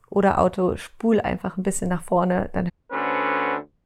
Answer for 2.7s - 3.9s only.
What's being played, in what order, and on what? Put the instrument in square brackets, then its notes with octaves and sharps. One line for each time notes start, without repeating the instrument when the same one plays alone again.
[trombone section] D2 D3 C#4 B4 C5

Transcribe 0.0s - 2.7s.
oder Auto, spul einfach ein bisschen nach vorne, dann